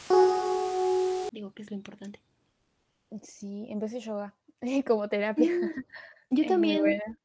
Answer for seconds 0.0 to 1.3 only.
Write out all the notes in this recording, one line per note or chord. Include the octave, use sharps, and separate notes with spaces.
F#4 G#4